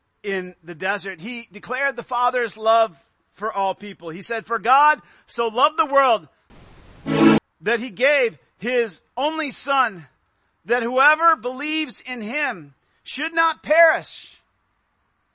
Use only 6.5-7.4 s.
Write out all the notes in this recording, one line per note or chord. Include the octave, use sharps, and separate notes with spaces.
D#3 A3 C#4 E4